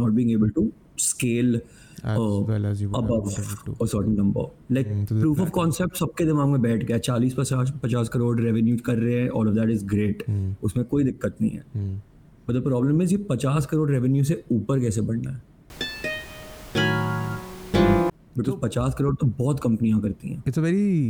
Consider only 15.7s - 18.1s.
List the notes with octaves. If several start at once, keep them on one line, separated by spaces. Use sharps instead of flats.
A5
D#5
A2 D#3 F#3 G#5 B5 F6
G1 G#2 E3 F3 G3 D4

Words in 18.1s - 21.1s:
बिकॉज़ पचास करोड़ तो बहुत कंपनियाँ करती हैं। It's a very